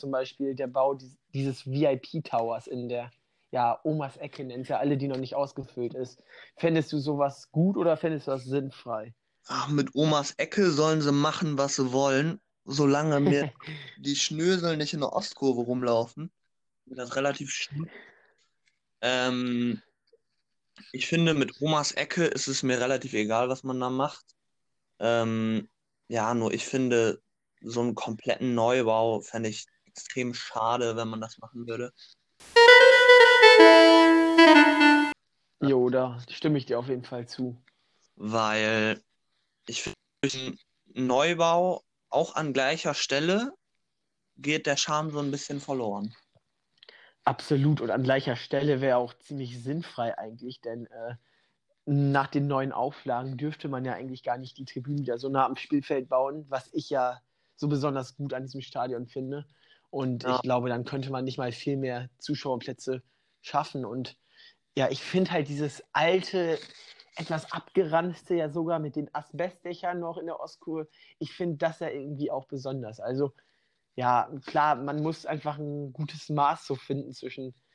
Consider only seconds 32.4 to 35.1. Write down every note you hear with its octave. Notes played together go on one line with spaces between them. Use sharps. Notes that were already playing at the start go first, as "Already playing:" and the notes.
A#4
B4
C5
B4
B4
A#4
B4
A4
E4
E4
D#4
D4
D4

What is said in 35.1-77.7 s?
Jo, da stimme ich dir auf jeden Fall zu. weil ich finde, Neubau auch an gleicher Stelle geht der Charme so ein bisschen verloren. Absolut. Und an gleicher Stelle wäre auch ziemlich sinnfrei eigentlich, denn äh, nach den neuen Auflagen dürfte man ja eigentlich gar nicht die Tribünen wieder so nah am Spielfeld bauen, was ich ja so besonders gut an diesem Stadion finde. Und Ja. ich glaube, dann könnte man nicht mal viel mehr Zuschauerplätze schaffen. Und ja, ich finde halt dieses alte, etwas abgeranzte ja sogar mit den Asbestdächern noch in der Ostkurve, ich finde das ja irgendwie auch besonders. Also ja, klar, man muss einfach ein gutes Maß so finden zwischen